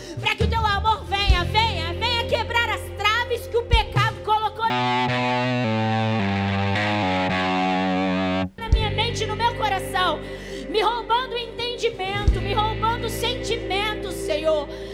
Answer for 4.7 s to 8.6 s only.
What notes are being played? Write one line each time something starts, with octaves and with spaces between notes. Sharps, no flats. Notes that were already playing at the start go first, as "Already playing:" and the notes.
Already playing: B2
B2
A2
G2
G#2
F#2
F#2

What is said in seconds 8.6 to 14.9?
na minha mente e no meu coração, me roubando o entendimento, me roubando o sentimento, Senhor.